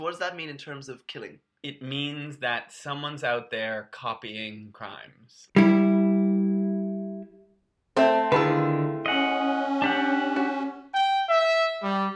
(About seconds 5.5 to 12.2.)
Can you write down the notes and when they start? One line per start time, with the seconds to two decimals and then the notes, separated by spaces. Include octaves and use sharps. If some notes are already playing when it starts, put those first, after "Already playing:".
5.56 G3 E4
7.97 A3 C4 C5 E5
8.32 D3 D#3 E4 F4 G#4 B4
9.06 C#4 D#5 F#5
9.82 D4 G4 F#5
10.36 F#4
10.94 G5
11.29 E5
11.83 G3